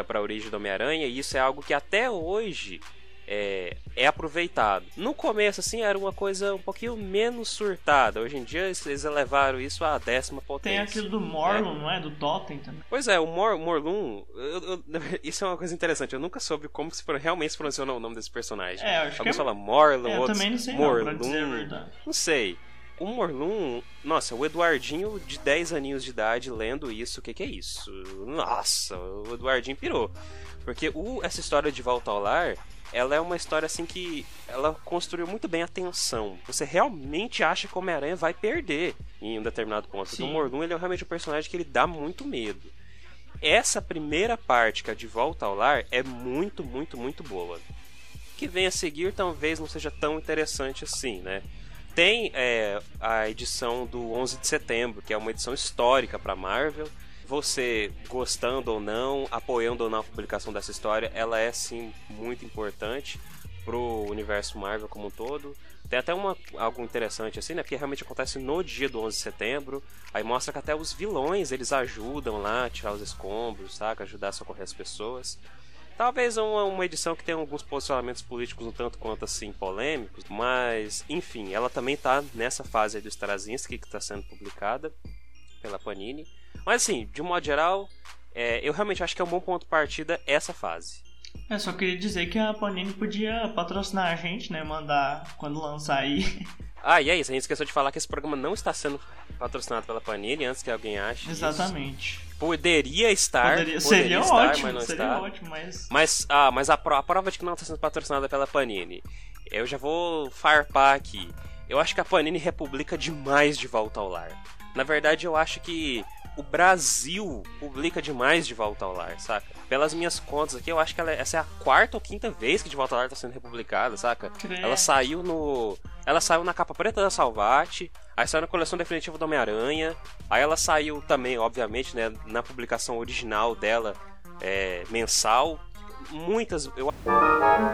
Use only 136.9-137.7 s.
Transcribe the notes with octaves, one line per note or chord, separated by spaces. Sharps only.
A#2 D3 G3 D5 A5 D6
D#3 A#4 D#6
G#4 A#4 C#5 E5 G#5
A3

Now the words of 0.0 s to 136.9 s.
para a origem do Homem-Aranha, e isso é algo que até hoje é, é, aproveitado. No começo, assim, era uma coisa um pouquinho menos surtada. Hoje em dia, eles elevaram isso à décima potência. Tem aquilo do Morlun, é. não é? Do Totem também. Pois é, o Mor Morlun... Eu, eu, isso é uma coisa interessante. Eu nunca soube como se realmente se pronunciona o nome desse personagem. É, acho Alguns que é... falam Morlun, é, outros... também não sei Morlun. Não, não sei. O Morlun, nossa, o Eduardinho de 10 aninhos de idade lendo isso, o que, que é isso? Nossa, o Eduardinho pirou. Porque o, essa história de Volta ao Lar ela é uma história assim que ela construiu muito bem a tensão. Você realmente acha que o Homem-Aranha vai perder em um determinado ponto. Sim. Porque o Morlun ele é realmente um personagem que ele dá muito medo. Essa primeira parte, que é de volta ao lar, é muito, muito, muito boa. Que vem a seguir talvez não seja tão interessante assim, né? Tem é, a edição do 11 de setembro, que é uma edição histórica para Marvel você gostando ou não, apoiando ou não a publicação dessa história, ela é sim muito importante pro universo Marvel como um todo. Tem até uma, algo interessante assim, né? Porque realmente acontece no dia do 11 de setembro. Aí mostra que até os vilões eles ajudam lá a tirar os escombros, saca? Ajudar a socorrer as pessoas. Talvez uma, uma edição que tenha alguns posicionamentos políticos um tanto quanto assim polêmicos, mas enfim, ela também tá nessa fase do Straczynski que está sendo publicada pela Panini. Mas assim, de um modo geral, é, eu realmente acho que é um bom ponto de partida essa fase. É, só queria dizer que a Panini podia patrocinar a gente, né? Mandar quando lançar aí. Ah, e é isso, a gente esqueceu de falar que esse programa não está sendo patrocinado pela Panini antes que alguém ache. Exatamente. Isso. Poderia estar. Poderia, poderia seria estar, ótimo, mas não seria está. ótimo, mas. Mas, ah, mas a, a prova de que não está sendo patrocinada pela Panini. Eu já vou farpar aqui. Eu acho que a Panini republica demais de volta ao lar. Na verdade, eu acho que o Brasil publica demais De Volta ao Lar, saca? Pelas minhas contas aqui, eu acho que ela, é, essa é a quarta ou quinta vez que De Volta ao Lar tá sendo republicada, saca? Ela saiu no. Ela saiu na capa preta da Salvati, aí saiu na coleção definitiva do Homem-Aranha, aí ela saiu também, obviamente, né, na publicação original dela, é, mensal, muitas. Eu